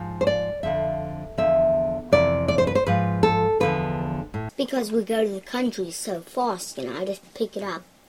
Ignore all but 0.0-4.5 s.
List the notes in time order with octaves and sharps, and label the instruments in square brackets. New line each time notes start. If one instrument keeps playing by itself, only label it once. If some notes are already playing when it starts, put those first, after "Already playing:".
Already playing: [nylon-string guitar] G#2 F3
C5
D5
F2 D3 F3 E5
E2 D3 F3 E5
F2 C3 E3 D5
D5
C5
B4
C5
G#2 F3 B4
A4
E2 D3 F3 B4
A2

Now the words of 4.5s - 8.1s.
because we go to the country so fast, you know. I just pick it up.